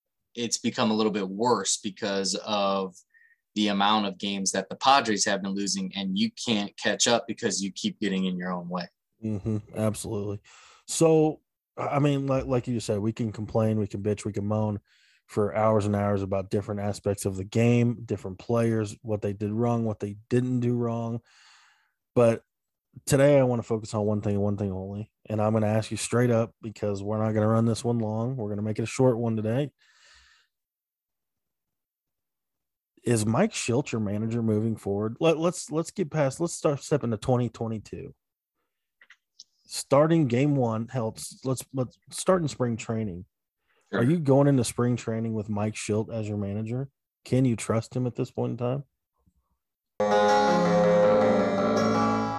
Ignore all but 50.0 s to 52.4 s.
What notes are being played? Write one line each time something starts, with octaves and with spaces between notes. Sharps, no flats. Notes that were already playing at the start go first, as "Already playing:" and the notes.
Already playing: G#2
G#3
C#4 C#5
F3
G#2
G#2
A1
G2
G2
A1
A1 C#5
E3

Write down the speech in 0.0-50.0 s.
it's become a little bit worse because of the amount of games that the Padres have been losing, and you can't catch up because you keep getting in your own way. Mm-hmm, absolutely. So, I mean, like like you said, we can complain, we can bitch, we can moan for hours and hours about different aspects of the game, different players, what they did wrong, what they didn't do wrong. But today I want to focus on one thing and one thing only. And I'm going to ask you straight up because we're not going to run this one long. We're going to make it a short one today. Is Mike Shildt your manager moving forward? Let, let's let's get past. Let's start stepping to 2022 starting game one helps. Let's let's start in spring training. Sure. are you going into spring training with mike Shildt as your manager? Can you trust him at this point in time?